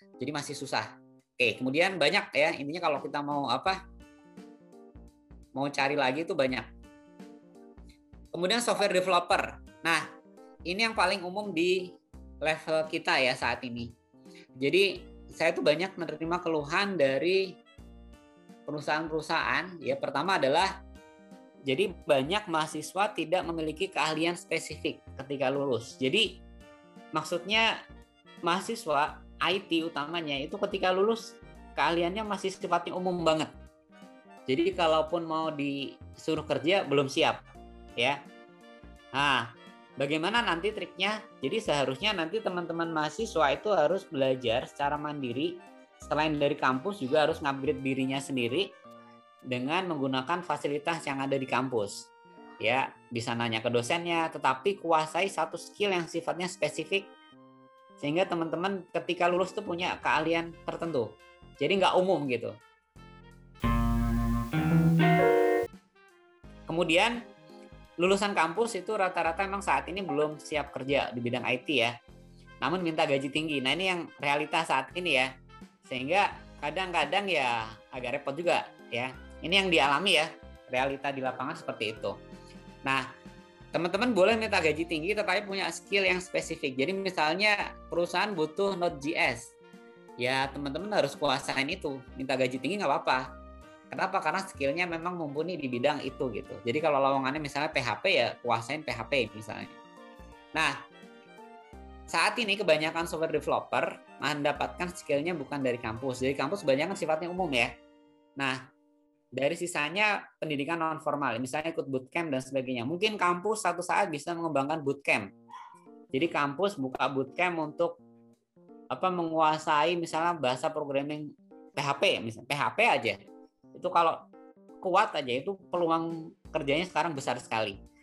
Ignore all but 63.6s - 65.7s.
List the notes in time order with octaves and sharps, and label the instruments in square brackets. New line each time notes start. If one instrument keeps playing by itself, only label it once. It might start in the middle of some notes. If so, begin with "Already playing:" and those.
[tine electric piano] G1 [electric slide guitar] A#2
[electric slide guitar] E2 D#3
[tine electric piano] E3
[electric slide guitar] D#4 F#4 F5
[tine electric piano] A#4 B4 C#5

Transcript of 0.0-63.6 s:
Jadi masih susah. Oke, kemudian banyak ya intinya kalau kita mau apa mau cari lagi itu banyak. Kemudian software developer. Nah, ini yang paling umum di level kita ya saat ini. Jadi saya tuh banyak menerima keluhan dari perusahaan-perusahaan. Ya, pertama adalah jadi banyak mahasiswa tidak memiliki keahlian spesifik ketika lulus. Jadi maksudnya mahasiswa IT utamanya itu ketika lulus keahliannya masih sifatnya umum banget. Jadi kalaupun mau disuruh kerja belum siap, ya. Nah, Bagaimana nanti triknya? Jadi seharusnya nanti teman-teman mahasiswa itu harus belajar secara mandiri selain dari kampus juga harus ngupgrade dirinya sendiri dengan menggunakan fasilitas yang ada di kampus. Ya, bisa nanya ke dosennya, tetapi kuasai satu skill yang sifatnya spesifik sehingga teman-teman ketika lulus itu punya keahlian tertentu. Jadi nggak umum gitu.